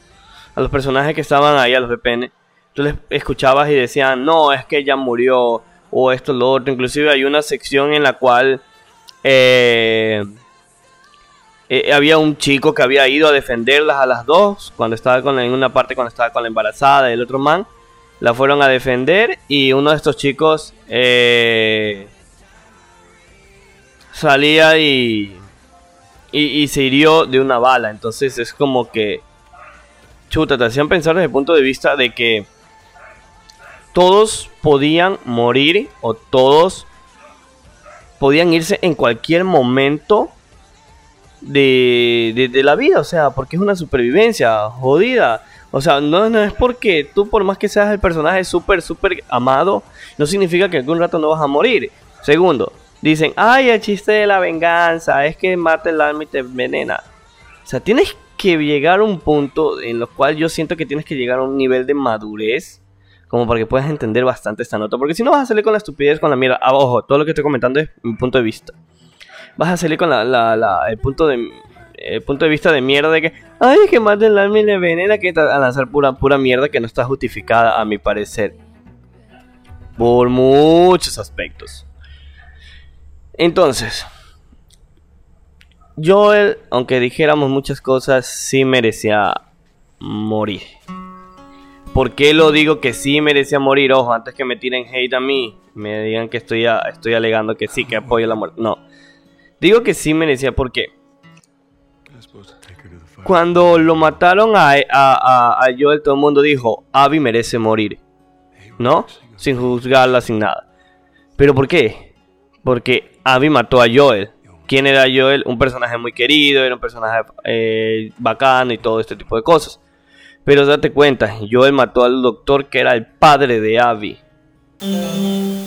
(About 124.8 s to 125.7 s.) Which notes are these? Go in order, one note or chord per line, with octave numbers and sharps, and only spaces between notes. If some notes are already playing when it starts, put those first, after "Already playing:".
G3
F3
E3
G3
G3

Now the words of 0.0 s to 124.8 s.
A los personajes que estaban ahí, a los VPN. Tú les escuchabas y decían, no, es que ella murió. O esto, lo otro. Inclusive hay una sección en la cual. Eh, eh, había un chico que había ido a defenderlas a las dos. Cuando estaba con en una parte cuando estaba con la embarazada y el otro man. La fueron a defender. Y uno de estos chicos. Eh, salía y, y, se hirió de una bala. Entonces es como que, chuta, te hacían pensar desde el punto de vista de que todos podían morir o todos podían irse en cualquier momento de, de, la vida. O sea, porque es una supervivencia jodida. O sea, no, no es porque tú, por más que seas el personaje súper, súper amado, no significa que algún rato no vas a morir. Segundo, dicen, ay, el chiste de la venganza, es que mata el alma y te envenena. O sea, tienes que llegar a un punto en el cual yo siento que tienes que llegar a un nivel de madurez como para que puedas entender bastante esta nota. Porque si no vas a salir con la estupidez, con la mierda. Ah, ojo, todo lo que estoy comentando es mi punto de vista. Vas a salir con la, el punto de punto de vista de mierda de que, ay, que mate el alma y le venena, que a lanzar pura, pura mierda que no está justificada, a mi parecer. Por muchos aspectos. Entonces, Joel, aunque dijéramos muchas cosas, sí merecía morir. ¿Por qué lo digo que sí merecía morir? Ojo, antes que me tiren hate a mí, me digan que estoy, estoy alegando que sí, que apoyo la muerte. No. Digo que sí merecía porque cuando lo mataron a, a, a, Joel, todo el mundo dijo, Abby merece morir. ¿No? Sin juzgarla, sin nada. ¿Pero por qué? Porque Abby mató a Joel. ¿Quién era Joel? Un personaje muy querido, era un personaje eh, bacano y todo este tipo de cosas. Pero date cuenta, Joel mató al doctor que era el padre de Abby.